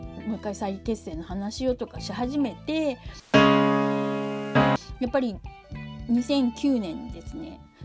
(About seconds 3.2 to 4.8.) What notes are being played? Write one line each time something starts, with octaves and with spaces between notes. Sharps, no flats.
C#3 G#3 C#4
C#3 G#3 C4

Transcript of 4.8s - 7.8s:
やっぱり 2009年にですね